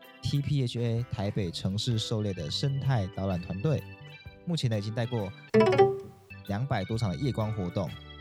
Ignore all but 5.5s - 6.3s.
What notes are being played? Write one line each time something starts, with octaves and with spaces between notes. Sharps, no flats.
A3
E4
F#4
C#4
G4